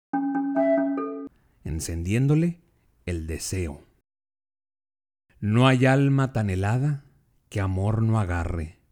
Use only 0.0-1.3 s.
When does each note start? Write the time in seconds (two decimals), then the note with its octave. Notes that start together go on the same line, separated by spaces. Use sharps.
0.13 C#4
0.35 C#4
0.56 C#4 E5
0.77 C#4
0.97 A4